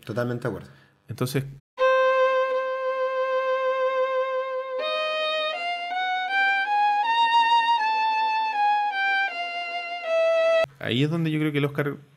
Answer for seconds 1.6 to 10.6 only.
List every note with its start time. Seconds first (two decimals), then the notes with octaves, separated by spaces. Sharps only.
1.79 C5
2.54 C5
4.80 D#5
5.55 F5
5.93 F#5
6.31 G5
6.68 G#5
7.05 A#5
7.80 A5
8.55 G#5
8.93 G5
9.31 F5
10.06 E5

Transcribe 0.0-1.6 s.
Totalmente de acuerdo. Entonces,